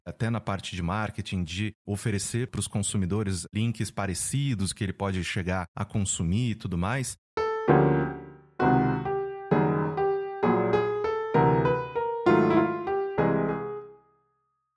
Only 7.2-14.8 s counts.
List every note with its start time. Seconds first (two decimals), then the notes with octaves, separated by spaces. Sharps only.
7.37 A4
7.68 D2 D3 F3 A#3 C#4 G4
8.59 C#2 C3 D#3 G#3 C4 F#4
9.05 G4
9.51 F#1 F#2 D#3 G3 G#4
9.97 G4
10.43 A#1 A#2 F#3 G#4
10.73 G#4
11.04 A4
11.34 D2 C3 E3 A#4
11.65 B4
11.95 A#4
12.26 G#2 D#3 F#3 A3 F4
12.50 E4
12.57 F4
12.87 G4
13.18 C2 C3 E3 G#3 G#4
13.49 G#4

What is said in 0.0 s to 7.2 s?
até na parte de marketing, de oferecer para os consumidores links parecidos que ele pode chegar a consumir e tudo mais.